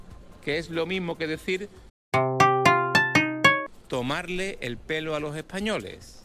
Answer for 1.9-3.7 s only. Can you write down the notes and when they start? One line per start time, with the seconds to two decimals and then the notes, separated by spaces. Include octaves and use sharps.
2.14 C3
2.40 G4
2.65 F4
2.95 A5
3.15 D#4
3.44 C#5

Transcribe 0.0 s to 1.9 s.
que es lo mismo que decir